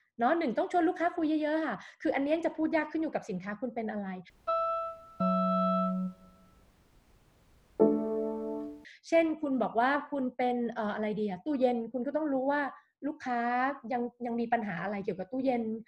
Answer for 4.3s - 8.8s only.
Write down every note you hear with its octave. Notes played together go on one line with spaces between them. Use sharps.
E5
F#3 E5
A3 D4 A4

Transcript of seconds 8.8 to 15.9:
เช่นคุณบอกว่าคุณเป็นเอ่ออะไรดีอะตู้เย็นคุณก็ต้องรู้ว่าลูกค้ายังยังมีปัญหาอะไรเกี่ยวกับตู้เย็น